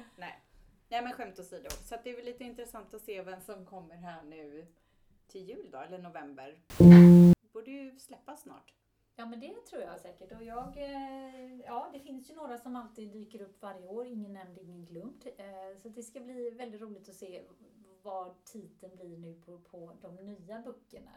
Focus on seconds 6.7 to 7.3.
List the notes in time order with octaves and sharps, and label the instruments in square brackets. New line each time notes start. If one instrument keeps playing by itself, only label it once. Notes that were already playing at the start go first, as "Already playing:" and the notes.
[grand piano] F3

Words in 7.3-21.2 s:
Borde ju släppas snart. Ja men det tror jag säkert. Och jag, eh, ja det finns ju några som alltid dyker upp varje år. Ingen nämnd, ingen glömd. Eh, Så det ska bli väldigt roligt att se vad titeln blir nu på, på de nya böckerna.